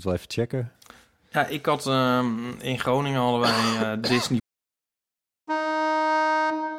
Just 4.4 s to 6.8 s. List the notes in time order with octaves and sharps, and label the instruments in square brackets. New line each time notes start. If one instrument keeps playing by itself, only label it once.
[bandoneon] D#4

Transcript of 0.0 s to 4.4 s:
wel even checken. Ja, ik had ehm, in Groningen hadden wij eh, Disney